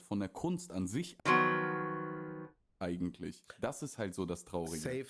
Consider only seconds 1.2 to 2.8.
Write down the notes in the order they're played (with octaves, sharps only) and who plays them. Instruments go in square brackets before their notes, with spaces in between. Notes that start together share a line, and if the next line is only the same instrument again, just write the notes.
[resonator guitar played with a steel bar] D#3 F3 F#3 B3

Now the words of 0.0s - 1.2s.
von der Kunst an sich